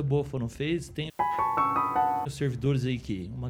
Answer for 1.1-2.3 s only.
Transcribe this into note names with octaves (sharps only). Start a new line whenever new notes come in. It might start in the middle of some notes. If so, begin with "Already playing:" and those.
G#5 B5
A5 C#6
C#6 E6
B5 D#6
F#5 A5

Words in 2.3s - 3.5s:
os servidores aí que, uma